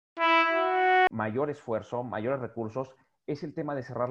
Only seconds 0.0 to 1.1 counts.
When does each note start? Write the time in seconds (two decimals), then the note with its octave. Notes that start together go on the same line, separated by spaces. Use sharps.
0.19 E4
0.52 F#4